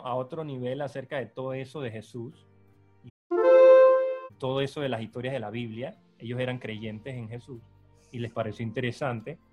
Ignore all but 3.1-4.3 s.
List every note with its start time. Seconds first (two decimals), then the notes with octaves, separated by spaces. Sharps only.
3.31 F4
3.37 A4
3.43 C5